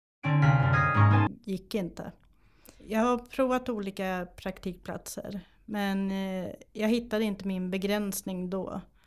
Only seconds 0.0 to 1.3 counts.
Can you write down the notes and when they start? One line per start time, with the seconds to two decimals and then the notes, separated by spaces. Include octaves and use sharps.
0.23 D3 C4 C#4 D7
0.42 D2 C3 G#4 F5 F6 B6
0.60 F#2 D3
0.73 D#5 D#6 F6 G#6 B6 C7
0.94 G#2 G#3 A#3 C#4 A#5 C#6
1.10 A#3 B3 C#4 C5 G#5 A5